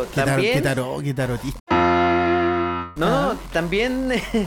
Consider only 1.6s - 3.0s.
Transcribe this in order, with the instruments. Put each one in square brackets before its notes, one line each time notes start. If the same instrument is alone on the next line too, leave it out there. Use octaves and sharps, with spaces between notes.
[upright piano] F2 [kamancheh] F4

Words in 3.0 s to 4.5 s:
no, no, también